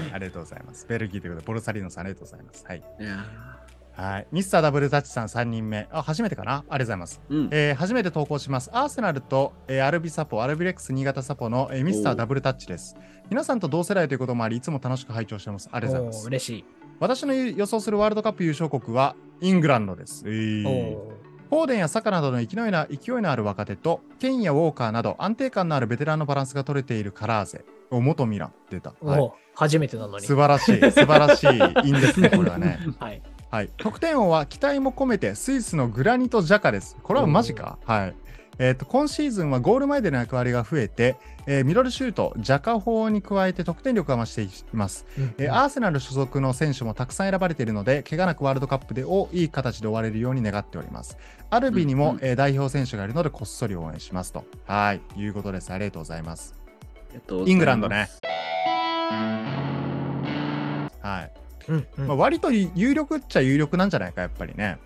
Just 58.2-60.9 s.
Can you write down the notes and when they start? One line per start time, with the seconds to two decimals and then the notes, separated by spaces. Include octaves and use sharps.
58.25 E5 F#5
58.66 E4
59.11 A2
59.46 F2 C#3
60.25 B1 D3